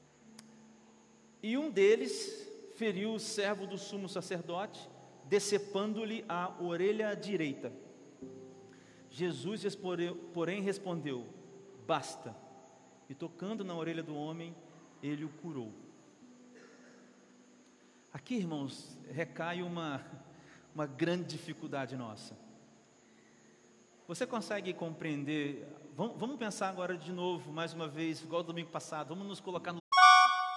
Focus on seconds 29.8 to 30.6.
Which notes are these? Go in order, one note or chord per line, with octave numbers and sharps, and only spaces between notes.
F#5 C#6 D6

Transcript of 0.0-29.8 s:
E um deles feriu o servo do sumo sacerdote, decepando-lhe a orelha direita. Jesus, porém, respondeu: Basta. E tocando na orelha do homem, ele o curou. Aqui, irmãos, recai uma uma grande dificuldade nossa. Você consegue compreender? Vamos, pensar agora de novo, mais uma vez, igual domingo passado, vamos nos colocar no